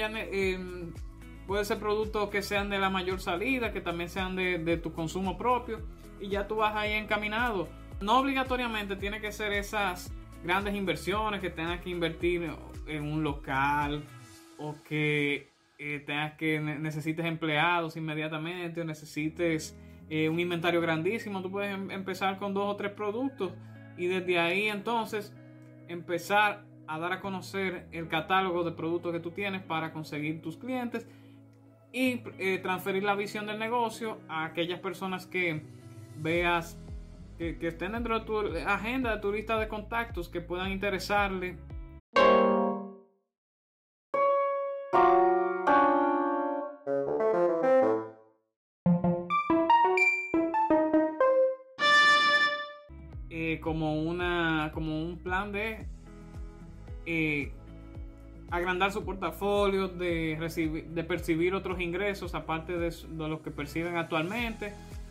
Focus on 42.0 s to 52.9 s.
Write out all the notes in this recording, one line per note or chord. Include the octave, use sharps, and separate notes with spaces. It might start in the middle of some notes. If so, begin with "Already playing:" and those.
G3 G#3 A#3 E4 C5 C#5
C#5
F#3 F4 A#5 D6
C#4 D4 G5
C#3
D2
A3
F3
E3
C4
A2
F3
F3
D6
E4
A#5
F#4
D7
E4
A5
D#4
D#4
C5
D5 A6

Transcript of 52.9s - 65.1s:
eh, como, una, como un plan de eh, agrandar su portafolio, de, recibir, de percibir otros ingresos aparte de, los que perciben actualmente